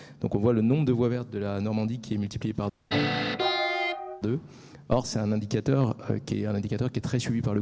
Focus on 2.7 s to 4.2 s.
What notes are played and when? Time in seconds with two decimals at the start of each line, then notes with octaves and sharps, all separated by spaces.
2.91 A#1 D3 A3 B3 B6
3.40 F4 F#4 D#5 G5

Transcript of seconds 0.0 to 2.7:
Donc on voit le nombre de voies vertes de la Normandie qui est multiplié par